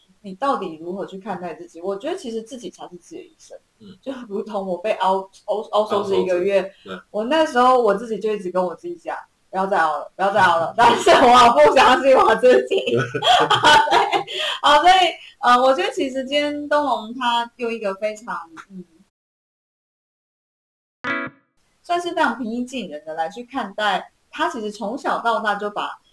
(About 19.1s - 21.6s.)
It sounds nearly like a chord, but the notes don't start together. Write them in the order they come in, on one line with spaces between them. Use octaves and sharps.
B3 C#4 E4